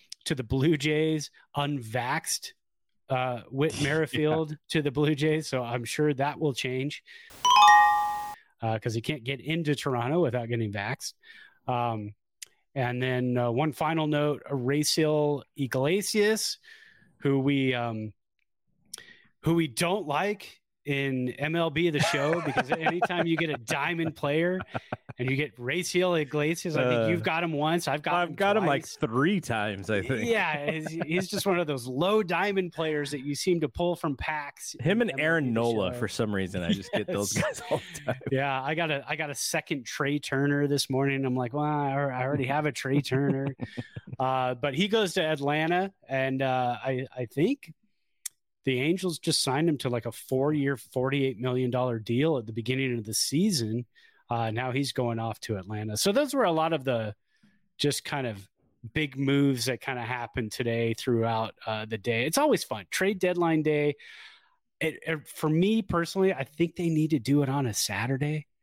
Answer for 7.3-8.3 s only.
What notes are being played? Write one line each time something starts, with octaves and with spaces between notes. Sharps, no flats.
B5
C6
G#5
D6
A#6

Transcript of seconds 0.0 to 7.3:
to the Blue Jays, unvaxxed uh, Whit Merrifield yeah. to the Blue Jays. So I'm sure that will change